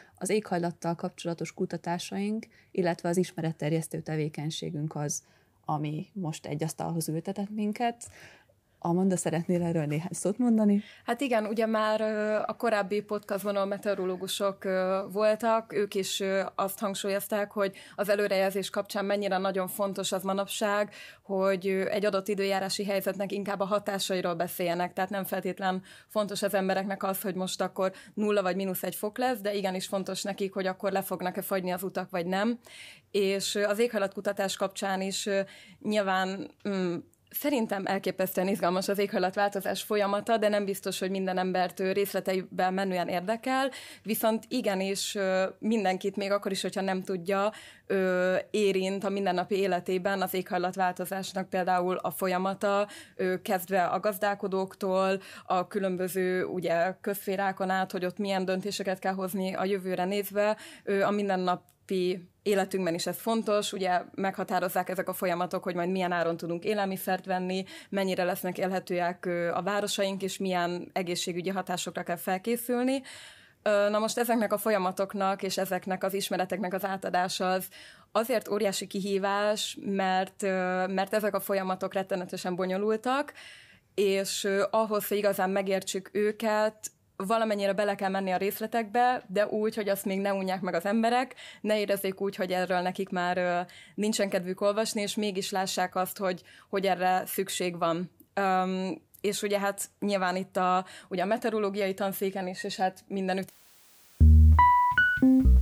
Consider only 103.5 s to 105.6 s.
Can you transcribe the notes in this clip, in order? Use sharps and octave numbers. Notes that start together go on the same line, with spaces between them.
D#2
B5
F#6
C4
B1